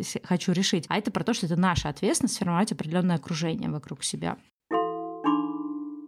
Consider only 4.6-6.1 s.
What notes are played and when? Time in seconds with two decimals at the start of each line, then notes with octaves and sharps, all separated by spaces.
4.71 E4 F#4 A4 F5 C6
5.24 D4 D#4 G#4 B5 C6 D6